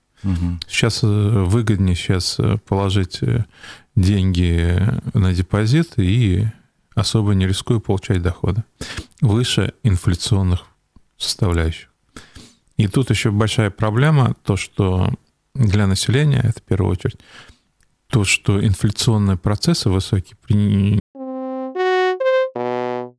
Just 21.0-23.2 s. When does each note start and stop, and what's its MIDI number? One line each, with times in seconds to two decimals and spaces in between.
21.16 21.70 60
21.76 22.12 66
22.20 22.44 72
22.56 23.03 47